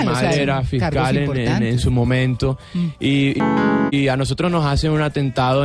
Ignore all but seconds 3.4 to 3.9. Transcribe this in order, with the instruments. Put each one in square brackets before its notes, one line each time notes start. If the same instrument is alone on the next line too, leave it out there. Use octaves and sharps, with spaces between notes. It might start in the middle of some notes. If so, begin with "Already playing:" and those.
Already playing: [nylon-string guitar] F#2 C#3 E3 [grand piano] A3
[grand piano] G#3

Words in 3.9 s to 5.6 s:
y a nosotros nos hacen un atentado.